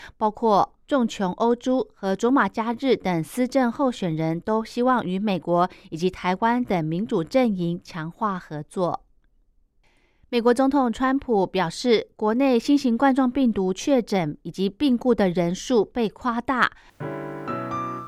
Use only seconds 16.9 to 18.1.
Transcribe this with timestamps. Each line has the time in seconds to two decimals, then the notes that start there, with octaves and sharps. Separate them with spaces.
17.00 D3 G3 C#4 E4
17.47 B2 F#3 C#4 E4 E6
17.71 D6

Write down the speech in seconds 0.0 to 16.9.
包括重琼欧珠和卓玛加日等司政候选人，都希望与美国以及台湾等民主阵营强化合作。美国总统川普表示，国内新型冠状病毒确诊以及病故的人数被夸大。